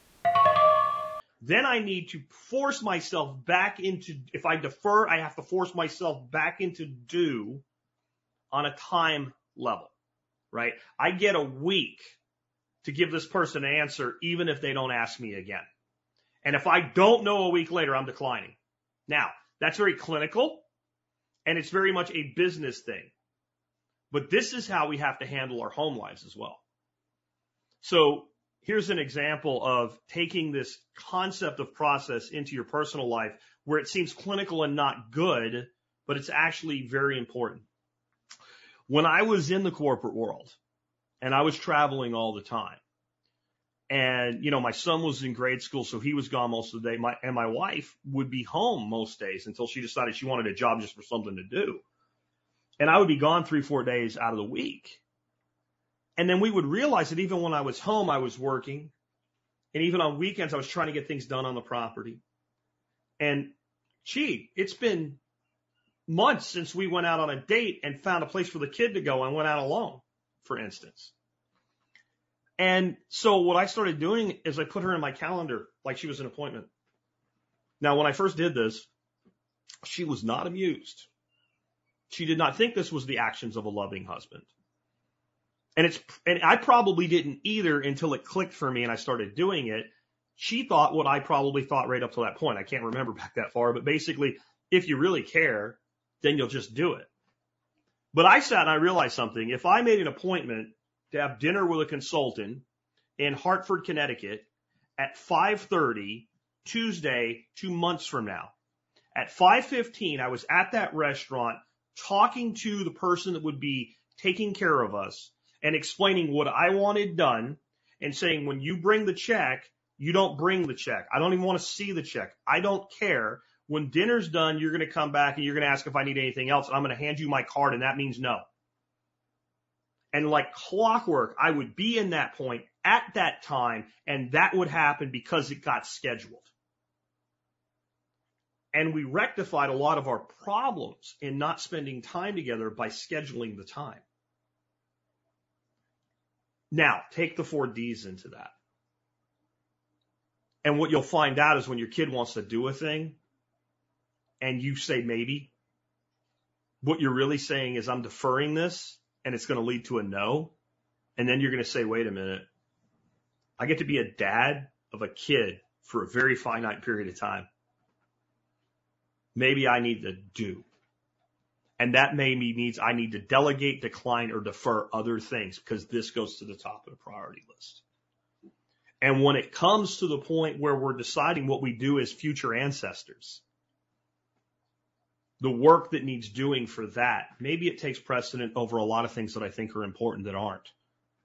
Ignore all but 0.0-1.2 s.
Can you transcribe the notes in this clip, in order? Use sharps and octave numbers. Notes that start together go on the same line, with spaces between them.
F5
C#6
D#5
D6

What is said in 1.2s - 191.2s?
Then I need to force myself back into, if I defer, I have to force myself back into do on a time level, right? I get a week to give this person an answer, even if they don't ask me again. And if I don't know a week later, I'm declining. Now, that's very clinical and it's very much a business thing. But this is how we have to handle our home lives as well. So here's an example of taking this concept of process into your personal life where it seems clinical and not good, but it's actually very important. When I was in the corporate world and I was traveling all the time and, you know, my son was in grade school, so he was gone most of the day. My, and my wife would be home most days until she decided she wanted a job just for something to do. And I would be gone three, four days out of the week. And then we would realize that even when I was home, I was working. And even on weekends, I was trying to get things done on the property. And gee, it's been months since we went out on a date and found a place for the kid to go and went out alone, for instance. And so what I started doing is I put her in my calendar like she was an appointment. Now, when I first did this, she was not amused. She did not think this was the actions of a loving husband. And it's, and I probably didn't either until it clicked for me and I started doing it. She thought what I probably thought right up to that point. I can't remember back that far, but basically, if you really care, then you'll just do it. But I sat and I realized something. If I made an appointment to have dinner with a consultant in Hartford, Connecticut at 5:30 Tuesday, 2 months from now. At 5:15 I was at that restaurant talking to the person that would be taking care of us and explaining what I wanted done and saying, when you bring the check, you don't bring the check. I don't even want to see the check. I don't care. When dinner's done, you're going to come back and you're going to ask if I need anything else. And I'm going to hand you my card and that means no. And like clockwork, I would be in that point at that time and that would happen because it got scheduled. And we rectified a lot of our problems in not spending time together by scheduling the time. Now, take the four D's into that. And what you'll find out is when your kid wants to do a thing and you say maybe, what you're really saying is I'm deferring this and it's going to lead to a no. And then you're going to say, wait a minute. I get to be a dad of a kid for a very finite period of time. Maybe I need to do. And that maybe means I need to delegate, decline, or defer other things because this goes to the top of the priority list. And when it comes to the point where we're deciding what we do as future ancestors, the work that needs doing for that, maybe it takes precedent over a lot of things that I think are important that aren't.